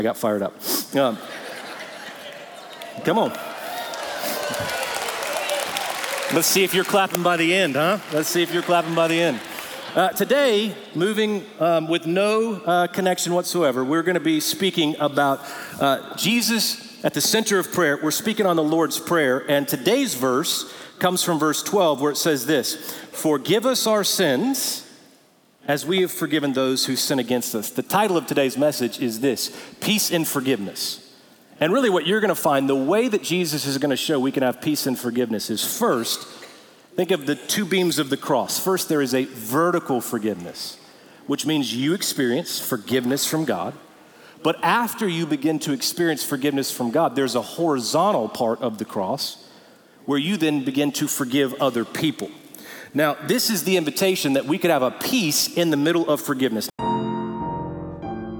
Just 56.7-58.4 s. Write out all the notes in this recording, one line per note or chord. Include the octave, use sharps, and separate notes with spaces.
D2 C3 F3 A3 A#5
F1 F2 C3 D#3
A1 A2 F3 G5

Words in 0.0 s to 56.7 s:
I got fired up. Um, come on. Let's see if you're clapping by the end, huh? Let's see if you're clapping by the end. Uh, today, moving um, with no uh, connection whatsoever, we're going to be speaking about uh, Jesus at the center of prayer. We're speaking on the Lord's Prayer, and today's verse comes from verse 12 where it says this Forgive us our sins as we have forgiven those who sin against us. The title of today's message is this Peace and Forgiveness. And really, what you're going to find, the way that Jesus is going to show we can have peace and forgiveness is first, think of the two beams of the cross. First, there is a vertical forgiveness, which means you experience forgiveness from God. But after you begin to experience forgiveness from God, there's a horizontal part of the cross where you then begin to forgive other people. Now, this is the invitation that we could have a peace in the middle of forgiveness.